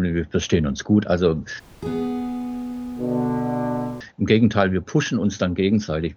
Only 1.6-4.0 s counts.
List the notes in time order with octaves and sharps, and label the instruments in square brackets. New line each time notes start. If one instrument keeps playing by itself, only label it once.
[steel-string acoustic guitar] B3 G#4
[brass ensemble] B2 D3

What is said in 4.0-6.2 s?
im Gegenteil, wir pushen uns dann gegenseitig.